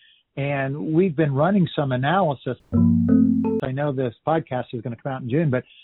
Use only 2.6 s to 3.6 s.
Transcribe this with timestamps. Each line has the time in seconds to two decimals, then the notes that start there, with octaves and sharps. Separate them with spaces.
2.72 G2 F3 A#3
3.09 A3 C4
3.45 A4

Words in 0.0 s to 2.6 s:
And we've been running some analysis.